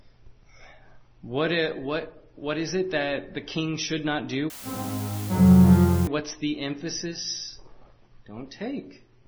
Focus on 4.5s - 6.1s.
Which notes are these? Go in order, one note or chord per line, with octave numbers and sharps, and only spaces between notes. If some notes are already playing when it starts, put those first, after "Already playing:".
G#2 C4
F2 C3 F#3
F3